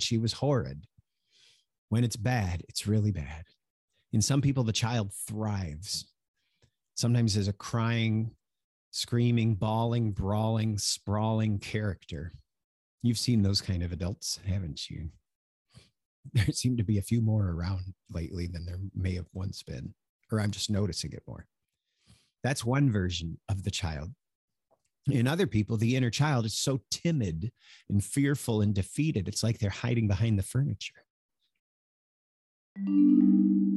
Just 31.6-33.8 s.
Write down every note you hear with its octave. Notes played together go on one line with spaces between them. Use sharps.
G3
D4
B3
D#4
G3